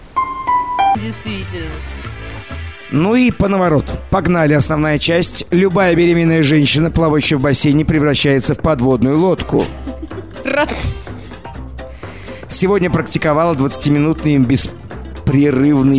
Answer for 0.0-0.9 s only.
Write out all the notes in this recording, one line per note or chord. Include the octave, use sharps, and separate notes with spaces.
C6
B5
G5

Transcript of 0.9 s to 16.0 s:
действительно. Ну и по наворот. Погнали основная часть. Любая беременная женщина, плавающая в бассейне, превращается в подводную лодку. Раз. Сегодня практиковала 20-минутный беспрерывный